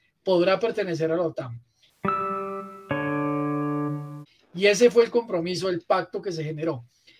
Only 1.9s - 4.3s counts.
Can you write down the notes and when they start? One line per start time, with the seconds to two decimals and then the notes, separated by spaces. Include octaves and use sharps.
2.05 G3 E6
2.91 D3 C#5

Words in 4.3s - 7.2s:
Y ese fue el compromiso, el pacto que se generó.